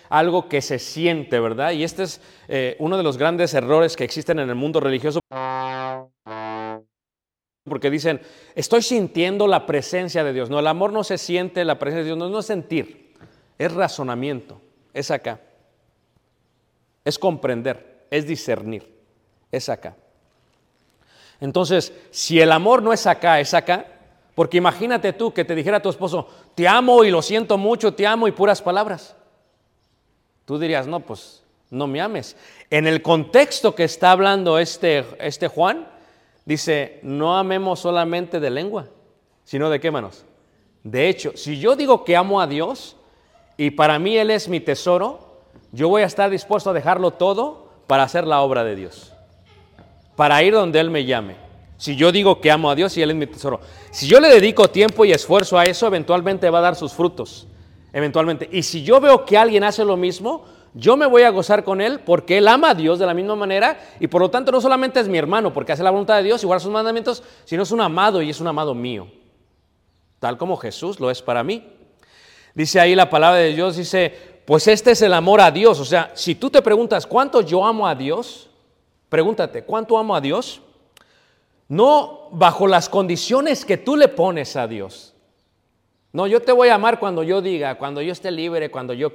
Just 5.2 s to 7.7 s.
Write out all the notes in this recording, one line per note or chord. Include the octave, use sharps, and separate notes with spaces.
C3
A2